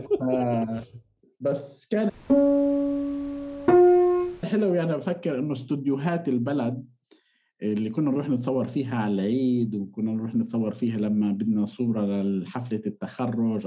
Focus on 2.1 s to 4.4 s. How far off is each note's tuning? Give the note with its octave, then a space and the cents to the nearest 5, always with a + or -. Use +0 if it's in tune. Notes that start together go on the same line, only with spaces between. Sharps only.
C#4 +35
F4 +35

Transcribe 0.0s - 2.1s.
بس كان